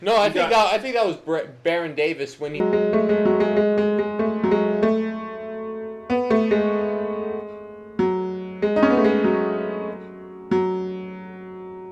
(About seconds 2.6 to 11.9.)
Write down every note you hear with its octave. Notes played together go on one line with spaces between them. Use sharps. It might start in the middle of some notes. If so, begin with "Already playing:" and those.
Already playing: F#3 G#3
G#3
A3
G#3
F#3
G#3
G#3
G#3
G#3
A3
F#3
G#3
A3
B3
A3
G#3
F#3
G#3
D#4
C#4
B3
A3
G#3
F#3
F#3